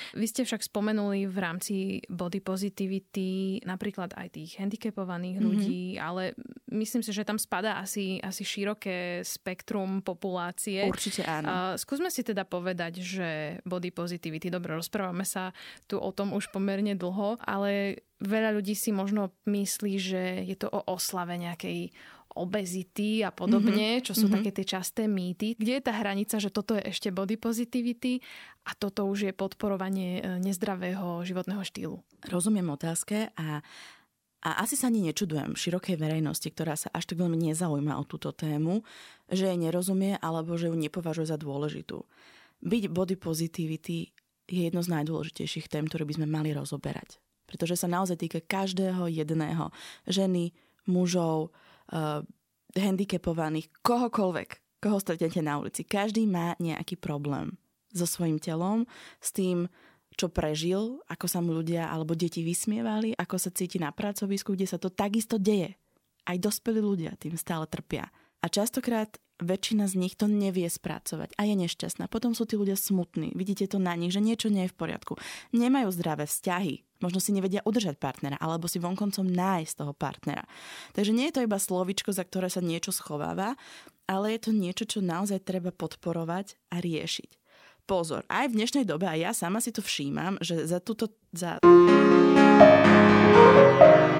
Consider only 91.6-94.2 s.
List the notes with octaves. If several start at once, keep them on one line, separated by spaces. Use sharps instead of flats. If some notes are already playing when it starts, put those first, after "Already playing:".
F3 F4
G#3 C#4
F3
G#3 C#4
G#1 D#5
G#2 F3 G#3
G#1
G#4
G#2 F3 G#3 A#4
C5
C3 C#5
D#3 F#3 D#5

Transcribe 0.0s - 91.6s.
Vy ste však spomenuli v rámci body positivity napríklad aj tých handicapovaných mm-hmm. ľudí, ale myslím si, že tam spadá asi, asi široké spektrum populácie. Určite áno. Uh, skúsme si teda povedať, že body positivity, dobre, rozprávame sa tu o tom už pomerne dlho, ale veľa ľudí si možno myslí, že je to o oslave nejakej obezity a podobne, mm-hmm. čo sú mm-hmm. také tie časté mýty. Kde je tá hranica, že toto je ešte body positivity a toto už je podporovanie e, nezdravého životného štýlu? Rozumiem otázke a A asi sa ani nečudujem širokej verejnosti, ktorá sa až tak veľmi nezaujíma o túto tému, že jej nerozumie alebo že ju nepovažuje za dôležitú. Byť body positivity je jedno z najdôležitejších tém, ktoré by sme mali rozoberať. Pretože sa naozaj týka každého jedného. Ženy, mužov, uh, handicapovaných, kohokoľvek, koho stretnete na ulici. Každý má nejaký problém so svojím telom, s tým, čo prežil, ako sa mu ľudia alebo deti vysmievali, ako sa cíti na pracovisku, kde sa to takisto deje. Aj dospelí ľudia tým stále trpia. A častokrát väčšina z nich to nevie spracovať a je nešťastná. Potom sú tí ľudia smutní. Vidíte to na nich, že niečo nie je v poriadku. Nemajú zdravé vzťahy. Možno si nevedia udržať partnera alebo si vonkoncom nájsť toho partnera. Takže nie je to iba slovičko, za ktoré sa niečo schováva, ale je to niečo, čo naozaj treba podporovať a riešiť pozor, aj v dnešnej dobe, a ja sama si to všímam, že za túto, za